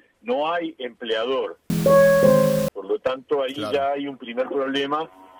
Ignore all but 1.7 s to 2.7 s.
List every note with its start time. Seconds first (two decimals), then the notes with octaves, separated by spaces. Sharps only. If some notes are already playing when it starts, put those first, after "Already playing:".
Already playing: E3 G#3 B3
1.86 C#5
2.23 D#3 G#3 B3 C5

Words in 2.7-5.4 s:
Por lo tanto, ahí ya hay un primer problema,